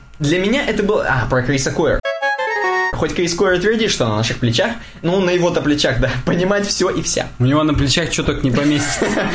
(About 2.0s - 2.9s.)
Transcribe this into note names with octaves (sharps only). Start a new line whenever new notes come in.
C#5 E5
C#5 G#5
C5 A5
A4
A#5
G#4
A#5
F#4
A#5